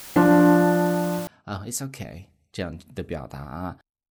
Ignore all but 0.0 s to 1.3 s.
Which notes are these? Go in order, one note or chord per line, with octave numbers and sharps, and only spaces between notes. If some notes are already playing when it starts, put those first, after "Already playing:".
F3 D4 F4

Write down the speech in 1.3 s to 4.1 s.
啊 it's okay 这样的表达啊。